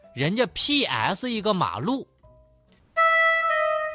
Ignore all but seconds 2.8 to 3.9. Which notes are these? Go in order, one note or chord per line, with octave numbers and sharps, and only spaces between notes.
E5
D#5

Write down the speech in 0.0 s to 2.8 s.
人家 PS 一个马路。